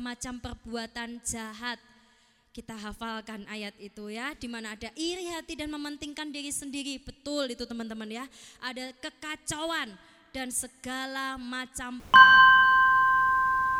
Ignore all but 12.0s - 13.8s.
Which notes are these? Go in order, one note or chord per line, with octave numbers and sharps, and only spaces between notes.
C6 G6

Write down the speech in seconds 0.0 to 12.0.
macam perbuatan jahat. Kita hafalkan ayat itu ya, di mana ada iri hati dan mementingkan diri sendiri. Betul itu teman-teman ya. Ada kekacauan dan segala macam